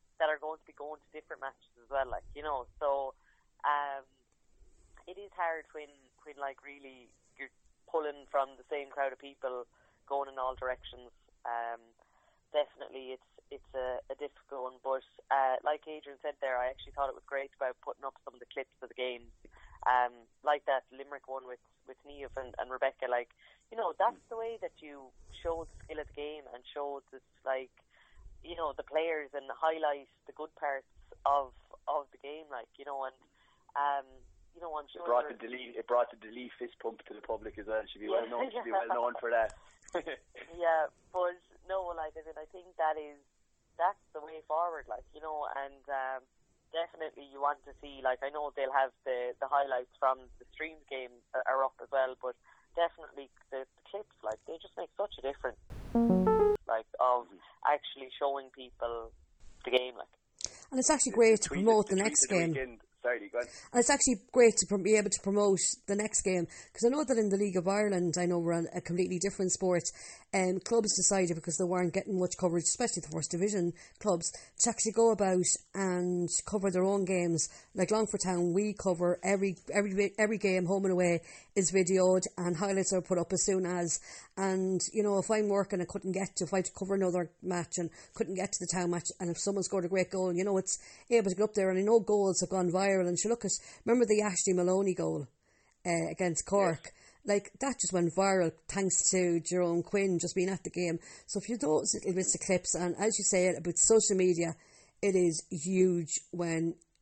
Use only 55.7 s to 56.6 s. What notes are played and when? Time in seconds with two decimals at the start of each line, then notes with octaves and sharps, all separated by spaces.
55.95 A#3
56.09 F#3
56.27 A4
56.39 G#4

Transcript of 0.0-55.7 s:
that are going to be going to different matches as well. Like, you know, so um, it is hard when when like really you're pulling from the same crowd of people going in all directions. Um, definitely, it's it's a, a difficult one. But uh, like Adrian said there, I actually thought it was great about putting up some of the clips of the games, um, like that Limerick one with with Niamh and, and Rebecca. Like you know, that's the way that you show the skill of the game and show this like you know the players and highlight the good parts of of the game. Like you know, and um, you know, I'm sure it brought the Delee it brought the Delee fist pump to the public as well. Should be well known. Should be well known for that. yeah, but no, like I mean, I think that is that's the way forward. Like you know, and um, definitely you want to see. Like I know they'll have the the highlights from the streams game are up as well, but definitely the, the clips like they just make such a difference.